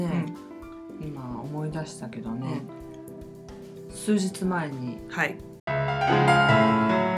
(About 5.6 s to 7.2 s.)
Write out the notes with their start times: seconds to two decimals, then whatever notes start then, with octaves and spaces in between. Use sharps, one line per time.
5.67 C#2 E5
5.88 F5
6.01 G5
6.07 C#3 F3 G#3 F#5
6.28 F5
6.49 A2 E5
6.89 F#3